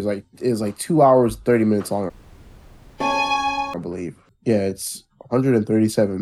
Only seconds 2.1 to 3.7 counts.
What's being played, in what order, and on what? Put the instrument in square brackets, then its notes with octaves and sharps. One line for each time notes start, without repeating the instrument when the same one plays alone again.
[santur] C#4 A5 [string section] G#5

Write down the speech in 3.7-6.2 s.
I believe. Yeah, it's 137